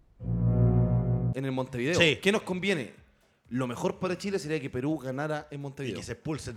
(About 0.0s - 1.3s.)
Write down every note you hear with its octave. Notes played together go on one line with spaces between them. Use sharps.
A#1 B2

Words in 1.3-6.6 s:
en el Montevideo. ¿Qué nos conviene? Lo mejor para Chile sería que Perú ganara en Montevideo. Y que se expulsen